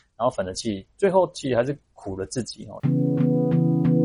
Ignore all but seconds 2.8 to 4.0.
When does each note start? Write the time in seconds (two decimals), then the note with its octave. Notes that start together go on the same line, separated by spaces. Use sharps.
2.83 C#3 E3 B3
3.17 C#3 E3 B3
3.51 C#3 E3 B3
3.85 C#3 E3 B3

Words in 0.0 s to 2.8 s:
然后反而去，最后其实还是苦了自己哦。